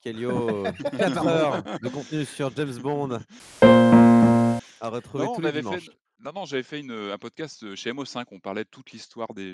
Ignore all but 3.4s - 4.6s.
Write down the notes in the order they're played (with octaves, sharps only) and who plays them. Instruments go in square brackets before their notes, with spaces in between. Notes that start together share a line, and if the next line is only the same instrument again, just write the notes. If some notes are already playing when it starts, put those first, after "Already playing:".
[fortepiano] A#2 C5
A#2
A#2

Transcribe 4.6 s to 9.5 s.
à retrouver tous les dimanches. Non, non, j'avais fait une, un podcast chez MO5, on parlait de toute l'histoire des